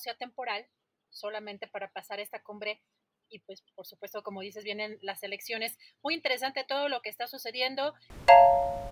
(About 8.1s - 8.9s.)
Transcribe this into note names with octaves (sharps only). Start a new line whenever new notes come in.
C#5 E5 F5 A5 A#5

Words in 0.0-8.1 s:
sea temporal, solamente para pasar esta cumbre. Y pues, por supuesto, como dices, vienen las elecciones. Muy interesante todo lo que está sucediendo.